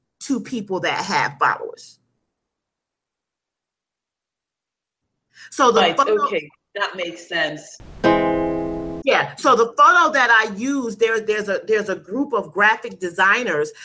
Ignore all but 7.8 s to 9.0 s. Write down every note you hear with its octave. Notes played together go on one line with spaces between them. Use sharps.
E3 G#3 C4